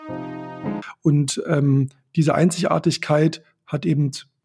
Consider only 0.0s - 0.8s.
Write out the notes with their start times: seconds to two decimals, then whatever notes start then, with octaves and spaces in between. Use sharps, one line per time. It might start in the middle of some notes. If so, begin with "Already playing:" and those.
Already playing: D#4
0.08 C3 F3 C4
0.63 D3 F3 G#3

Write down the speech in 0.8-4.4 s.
Und ähm, diese Einzigartigkeit hat eben